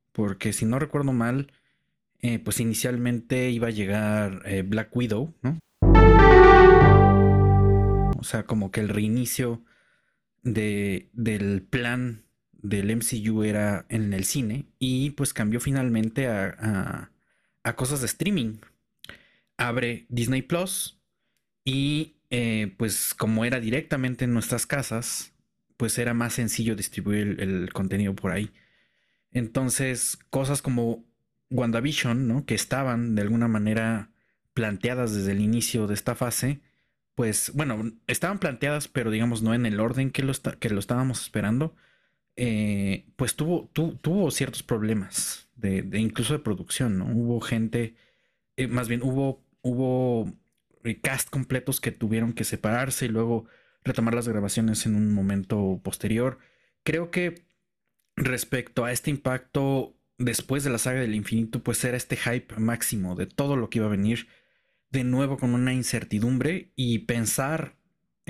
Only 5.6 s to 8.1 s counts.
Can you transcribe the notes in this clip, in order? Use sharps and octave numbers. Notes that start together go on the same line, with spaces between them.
G1 F#2 E3
A4
A4
G4
F#4
G4
F#4
G1 G2 D3 G4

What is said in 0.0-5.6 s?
porque si no recuerdo mal, eh, pues inicialmente iba a llegar eh, Black Widow, ¿no?